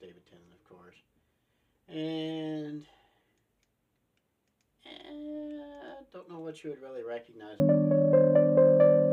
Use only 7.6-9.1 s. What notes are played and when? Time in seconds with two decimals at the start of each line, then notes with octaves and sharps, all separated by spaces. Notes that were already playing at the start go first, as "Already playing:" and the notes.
Already playing: D#3 G3 B3 D4 C#5
7.69 D5
7.91 C#5
8.13 C5
8.35 D5
8.57 C5
8.80 D5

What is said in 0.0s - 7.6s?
David Tennant, of course. And. Uh, don't know what you would really recognize